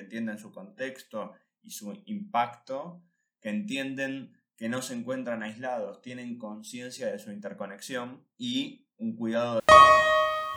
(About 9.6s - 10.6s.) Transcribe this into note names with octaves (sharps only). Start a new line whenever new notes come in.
D#5 C#6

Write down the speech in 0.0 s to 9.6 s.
entiendan su contexto y su impacto, que entienden que no se encuentran aislados, tienen conciencia de su interconexión y un cuidado